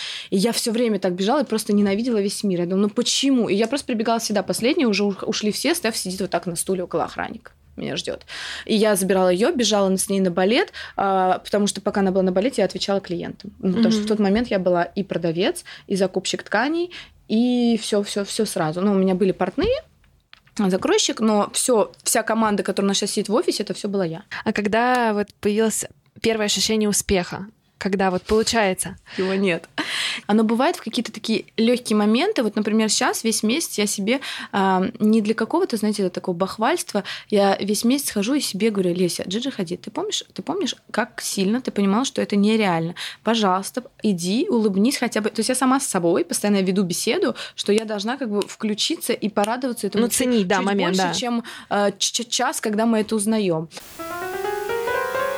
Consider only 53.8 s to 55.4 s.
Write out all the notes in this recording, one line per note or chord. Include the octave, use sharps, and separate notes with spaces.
E4
F4
F#4
G4
G#4
A#4
B4
C5
C5
C#5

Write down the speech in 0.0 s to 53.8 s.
И я все время так бежала и просто ненавидела весь мир. Я думаю, ну почему? И я просто прибегала всегда последняя, уже ушли все, Стеф сидит вот так на стуле около охранника меня ждет. И я забирала ее, бежала с ней на балет, а, потому что пока она была на балете, я отвечала клиентам. Mm-hmm. Потому что в тот момент я была и продавец, и закупщик тканей, и все, все, все сразу. Ну, у меня были портные, закройщик, но все, вся команда, которая у нас сейчас сидит в офисе, это все была я. А когда вот появилось первое ощущение успеха, когда вот получается? Его нет. Оно бывает в какие-то такие легкие моменты. Вот, например, сейчас весь месяц я себе э, не для какого-то, знаете, такого бахвальства, я весь месяц хожу и себе говорю, Леся, Джиджи Хадид, ты помнишь, ты помнишь, как сильно ты понимала, что это нереально? Пожалуйста, иди, улыбнись хотя бы. То есть я сама с собой постоянно веду беседу, что я должна как бы включиться и порадоваться этому. Ну, ценить, да, чуть момент, больше, да. чем э, час, когда мы это узнаем.